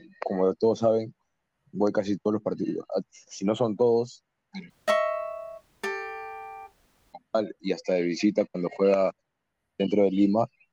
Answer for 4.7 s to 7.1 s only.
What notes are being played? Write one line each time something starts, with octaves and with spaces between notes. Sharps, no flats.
D#5 E5 C#6
G4 A4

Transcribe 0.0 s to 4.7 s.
como todos saben, voy casi todos los partidos, si no son todos,